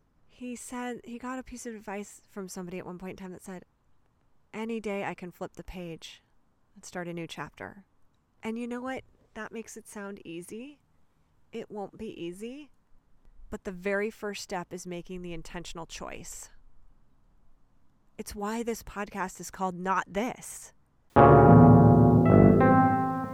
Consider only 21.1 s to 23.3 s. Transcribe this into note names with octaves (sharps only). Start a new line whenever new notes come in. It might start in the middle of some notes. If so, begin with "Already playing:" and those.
D2 A#2 C#3
A2 E3 B3
G1 E5
C4